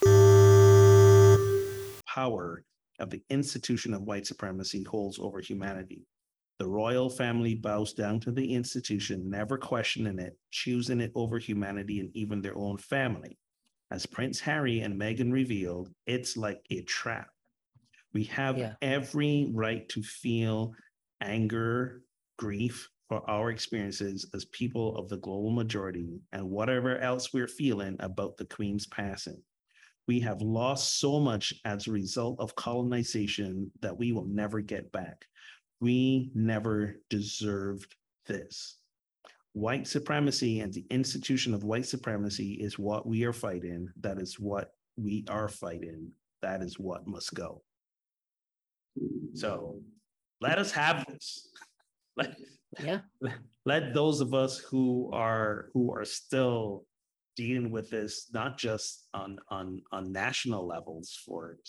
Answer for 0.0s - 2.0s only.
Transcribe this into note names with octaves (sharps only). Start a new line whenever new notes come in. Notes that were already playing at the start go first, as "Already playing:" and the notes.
G#2 G4